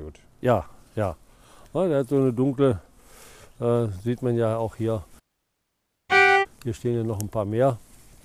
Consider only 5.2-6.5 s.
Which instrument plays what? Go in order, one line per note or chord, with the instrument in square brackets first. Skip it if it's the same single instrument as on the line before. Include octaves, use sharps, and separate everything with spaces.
[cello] G4 [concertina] F#5 G5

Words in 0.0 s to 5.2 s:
wird. Ja, ja. ja der hat so eine dunkle, äh, sieht man ja auch hier.